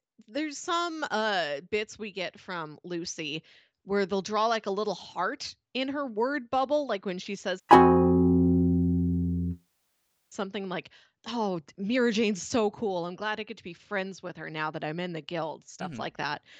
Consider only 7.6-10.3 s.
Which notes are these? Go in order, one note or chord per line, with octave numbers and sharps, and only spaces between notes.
F2 C4 F#4 D#5 G#5 B5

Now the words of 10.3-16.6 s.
something like oh, Mira Jane's so cool. I'm glad I get to be friends with her now that I'm in the guild, stuff mm-hmm. like that.